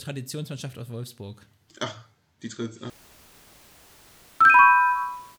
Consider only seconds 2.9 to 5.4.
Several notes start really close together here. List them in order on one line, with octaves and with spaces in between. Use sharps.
E6 G6 D#7 B5 C#6